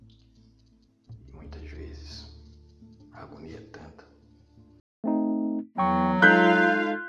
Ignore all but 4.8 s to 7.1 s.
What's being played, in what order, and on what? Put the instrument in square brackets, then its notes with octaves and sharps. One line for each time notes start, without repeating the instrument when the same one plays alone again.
[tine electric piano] A3 C4 D#4
[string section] E2 [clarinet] F#3 [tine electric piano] G5 C#6
[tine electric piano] G#3 D#4 A4 [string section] F4 F5 [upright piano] F#6 G6 B6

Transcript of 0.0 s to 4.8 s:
E muitas vezes a agonia é tanta